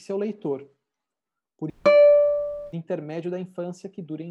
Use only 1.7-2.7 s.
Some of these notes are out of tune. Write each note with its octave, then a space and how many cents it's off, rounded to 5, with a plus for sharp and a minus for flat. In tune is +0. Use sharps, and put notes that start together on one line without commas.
D5 -10